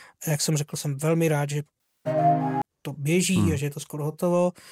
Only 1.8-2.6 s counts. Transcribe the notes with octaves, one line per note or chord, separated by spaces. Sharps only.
C3 D#3 D#5
F5
G#5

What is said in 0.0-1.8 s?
A jak jsem řekl, jsem velmi rád, že